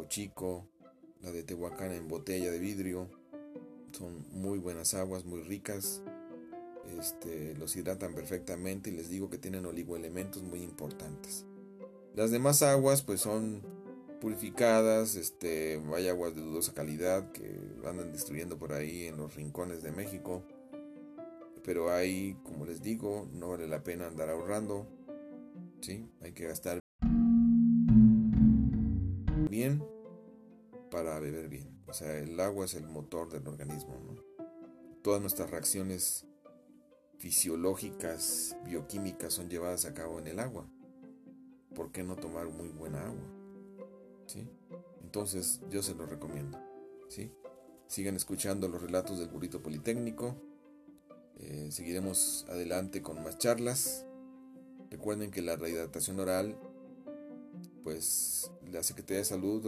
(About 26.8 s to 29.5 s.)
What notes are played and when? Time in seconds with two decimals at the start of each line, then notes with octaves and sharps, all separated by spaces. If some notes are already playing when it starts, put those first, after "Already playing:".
27.02 E3 A#3
27.88 A#2 A3
28.33 C2 A3
28.73 F#2
29.28 D#3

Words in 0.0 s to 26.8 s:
Chico, la de Tehuacán en botella de vidrio. Son muy buenas aguas, muy ricas. Este, los hidratan perfectamente y les digo que tienen oligoelementos muy importantes. Las demás aguas pues son purificadas, este, hay aguas de dudosa calidad que andan destruyendo por ahí en los rincones de México. Pero ahí, como les digo, no vale la pena andar ahorrando. ¿sí? Hay que gastar